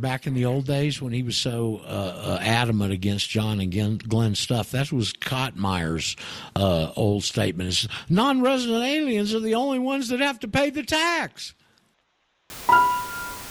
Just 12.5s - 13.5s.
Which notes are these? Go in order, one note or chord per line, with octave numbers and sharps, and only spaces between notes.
B5 F6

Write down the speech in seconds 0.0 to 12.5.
back in the old days when he was so uh, uh, adamant against John and Glenn, stuff, that was Cottonmeyer's uh, old statement. Non-resident aliens are the only ones that have to pay the tax.